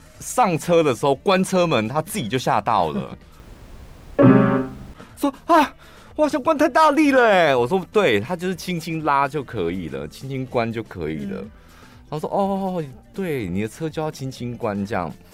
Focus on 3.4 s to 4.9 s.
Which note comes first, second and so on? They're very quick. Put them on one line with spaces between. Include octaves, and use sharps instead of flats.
C#4 C3 F#3 G#3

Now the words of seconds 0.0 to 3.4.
上车的时候关车门，他自己就吓到了，